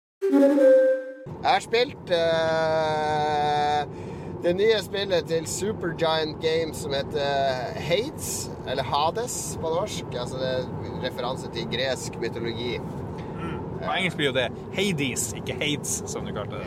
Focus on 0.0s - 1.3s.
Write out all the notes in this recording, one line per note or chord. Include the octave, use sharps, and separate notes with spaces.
G4
C#4
C#5
D4
C5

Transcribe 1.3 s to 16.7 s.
Jeg har spilt uh, det nye spillet til Supergiant Games som heter Hades, eller Hades på norsk. Altså det er referanse til gresk mytologi. På engelsk blir jo det Hades, ikke Hades, som du kalte det.